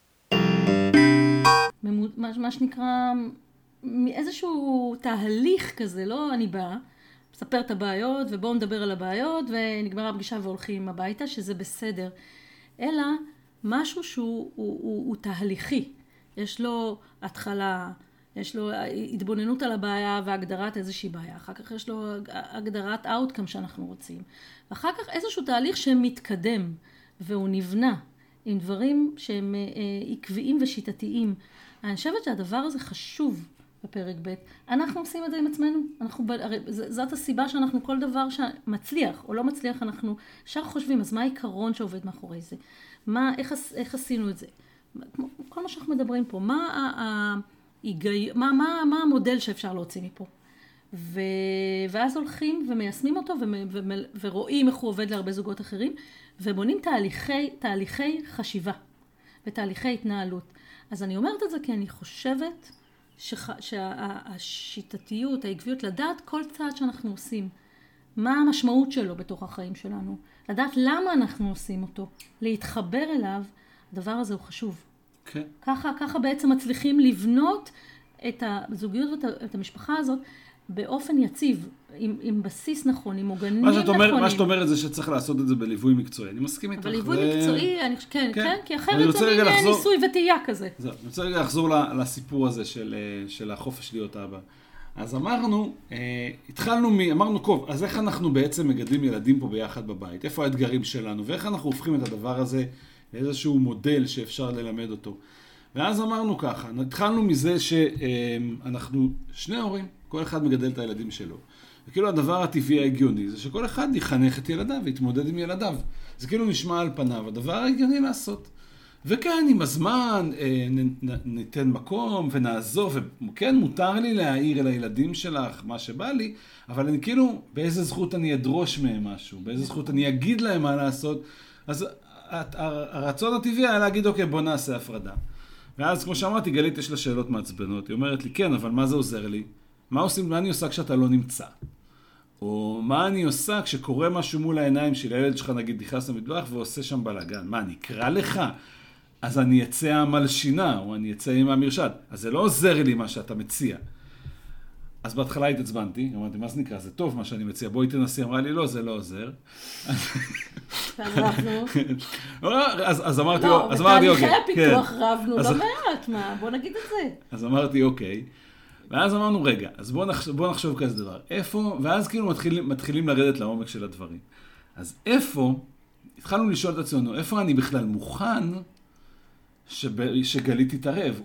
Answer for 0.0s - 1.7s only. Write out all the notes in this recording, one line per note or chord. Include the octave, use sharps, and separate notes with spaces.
C2 F2 F7
G2
C3 D4 B5
A#4 G5 B5 C#6 D#6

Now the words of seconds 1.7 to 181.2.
מה שנקרא, איזשהו תהליך כזה, לא אני באה. מספר את הבעיות, ובואו נדבר על הבעיות, ונגמרה הפגישה והולכים הביתה, שזה בסדר. אלא משהו שהוא הוא, הוא, הוא תהליכי. יש לו התחלה, יש לו התבוננות על הבעיה והגדרת איזושהי בעיה. אחר כך יש לו הגדרת outcome שאנחנו רוצים. ואחר כך איזשהו תהליך שמתקדם, והוא נבנה עם דברים שהם אה, עקביים ושיטתיים. אני חושבת שהדבר הזה חשוב. בפרק ב', אנחנו עושים את זה עם עצמנו, אנחנו, הרי זאת הסיבה שאנחנו כל דבר שמצליח או לא מצליח, אנחנו ישר חושבים, אז מה העיקרון שעובד מאחורי זה? מה, איך, איך עשינו את זה? כל מה שאנחנו מדברים פה, מה, ההיגי, מה, מה, מה המודל שאפשר להוציא מפה? ו, ואז הולכים ומיישמים אותו ו, ו, ורואים איך הוא עובד להרבה זוגות אחרים, ובונים תהליכי, תהליכי חשיבה ותהליכי התנהלות. אז אני אומרת את זה כי אני חושבת שח... שהשיטתיות, העקביות, לדעת כל צעד שאנחנו עושים, מה המשמעות שלו בתוך החיים שלנו, לדעת למה אנחנו עושים אותו, להתחבר אליו, הדבר הזה הוא חשוב. כן. ככה, ככה בעצם מצליחים לבנות את הזוגיות ואת המשפחה הזאת באופן יציב, עם, עם בסיס נכון, עם עוגנים מה אומר, נכונים. מה שאת אומרת זה שצריך לעשות את זה בליווי מקצועי, אני מסכים איתך. אבל ליווי ו... מקצועי, אני, כן, כן. כן, כי אחרת זה מין לחזור- ניסוי וטעייה כזה. זהו, אני רוצה רגע לחזור לסיפור הזה של, אה, של החופש להיות אבא. אז אמרנו, אה, התחלנו מ... אמרנו, טוב, אז איך אנחנו בעצם מגדלים ילדים פה ביחד בבית? איפה האתגרים שלנו? ואיך אנחנו הופכים את הדבר הזה לאיזשהו מודל שאפשר ללמד אותו? ואז אמרנו ככה, התחלנו מזה שאנחנו שני הורים, כל אחד מגדל את הילדים שלו. וכאילו הדבר הטבעי ההגיוני זה שכל אחד יחנך את ילדיו ויתמודד עם ילדיו. זה כאילו נשמע על פניו הדבר ההגיוני לעשות. וכן, עם הזמן אה, ניתן מקום ונעזור, וכן, מותר לי להעיר אל הילדים שלך מה שבא לי, אבל אני כאילו, באיזה זכות אני אדרוש מהם משהו, באיזה זכות אני אגיד להם מה לעשות. אז הרצון הטבעי היה להגיד, אוקיי, בוא נעשה הפרדה. ואז, כמו שאמרתי, גלית יש לה שאלות מעצבנות. היא אומרת לי, כן, אבל מה זה עוזר לי? מה עושים, מה אני עושה כשאתה לא נמצא? או מה אני עושה כשקורה משהו מול העיניים של הילד שלך, נגיד, נכנס למטבח ועושה שם בלאגן? מה, אני אקרא לך? אז אני אצא המלשינה, או אני אצא עם המרשד. אז זה לא עוזר לי מה שאתה מציע. אז בהתחלה התעצבנתי, אמרתי, מה זה נקרא? זה טוב מה שאני מציע, בואי תנסי. אמרה לי, לא, זה לא עוזר. ואנחנו... אז, אז אמרתי, לא, אז אמרתי, בתהליכי אוקיי. הפיתוח כן. רבנו לא מעט, מה, בוא נגיד את זה. אז אמרתי, אוקיי. ואז אמרנו, רגע, אז בואו נחשוב, בוא נחשוב כזה דבר. איפה, ואז כאילו מתחילים, מתחילים לרדת לעומק של הדברים. אז איפה, התחלנו לשאול את עצמנו, איפה אני בכלל מוכן שב, שגלית תתערב?